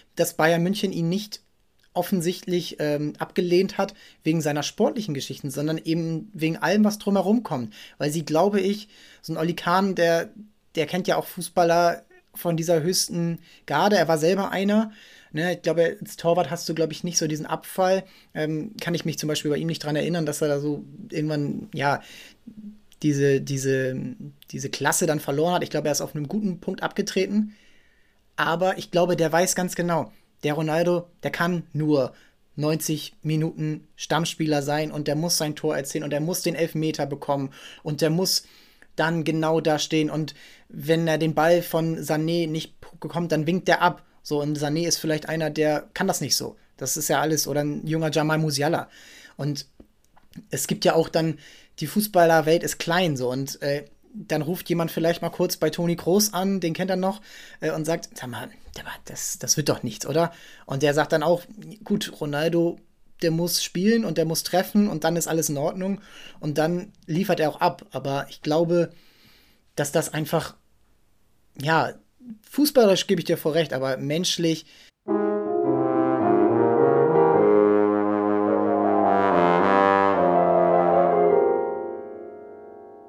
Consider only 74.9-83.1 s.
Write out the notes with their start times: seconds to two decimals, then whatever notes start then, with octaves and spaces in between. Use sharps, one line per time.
75.08 G#3 E4 G4
75.46 F4 G#4
75.64 C3 E4
75.93 E4
76.21 G#2 F4
76.39 E4 G4
76.49 A#2
76.58 G4 A#4
76.77 C#3 G4 A#4
76.96 G4 A#4
77.06 E3
77.15 G4 A#4
77.34 G#2 G#4 C5
78.47 A#4 C#5
78.66 C#5 F5
78.84 E5 G5
79.03 G2 F5 G#5
79.31 F2
79.60 G2
80.16 F2 C#5 F5
80.35 C5 E5
80.54 C5 E5
80.73 E5 G5
80.92 C#5 F5
81.11 G#4 C5
81.30 G4 A#4